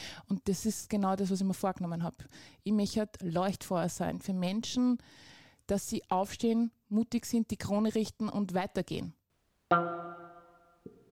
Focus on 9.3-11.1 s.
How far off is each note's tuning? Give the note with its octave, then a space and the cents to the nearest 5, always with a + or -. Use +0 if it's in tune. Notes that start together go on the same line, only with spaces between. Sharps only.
F3 -40 F4 +0 A#5 +0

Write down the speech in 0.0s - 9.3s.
Und das ist genau das, was ich mir vorgenommen habe. Ich möchte halt Leuchtfeuer sein für Menschen, dass sie aufstehen, mutig sind, die Krone richten und weitergehen.